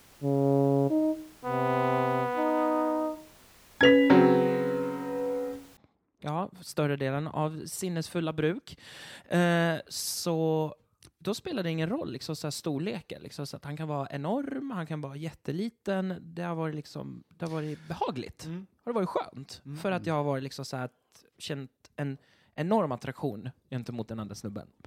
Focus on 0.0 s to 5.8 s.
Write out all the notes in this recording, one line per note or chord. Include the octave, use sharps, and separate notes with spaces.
C#3
D#4
C3 B3
D#4
C#4 B4 G#6 B6 F7
C#3 F#3 C4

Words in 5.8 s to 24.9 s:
ja, större delen av sinnesfulla bruk, eh, så då spelar det ingen roll, liksom så här storleken. Liksom, så att han kan vara enorm, han kan vara jätteliten. Det har varit, liksom, det har varit behagligt. Mm. Det har varit skönt. För att jag har varit liksom så här, att- känt en enorm attraktion gentemot den andra snubben.